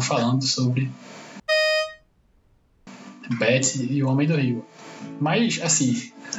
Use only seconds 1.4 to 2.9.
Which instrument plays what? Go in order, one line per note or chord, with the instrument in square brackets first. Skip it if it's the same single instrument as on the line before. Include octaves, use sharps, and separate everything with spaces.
[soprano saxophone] D#5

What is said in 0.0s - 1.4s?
falando sobre